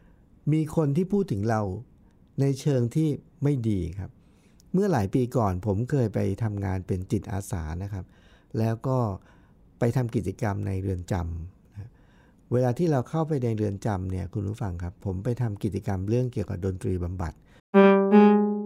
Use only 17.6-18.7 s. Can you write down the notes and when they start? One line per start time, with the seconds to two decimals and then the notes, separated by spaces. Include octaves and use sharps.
17.75 G3
18.12 G#3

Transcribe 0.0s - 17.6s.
มีคนที่พูดถึงเราในเชิงที่ไม่ดีครับเมื่อหลายปีก่อนผมเคยไปทำงานเป็นจิตอาสานะครับแล้วก็ไปทำกิจกรรมในเรือนจำเวลาที่เราเข้าไปในเรือนจำเนี่ยคุณผู้ฟังครับ ผมไปทำกิจกรรมเรื่องเกี่ยวกับดนตรีบำบัด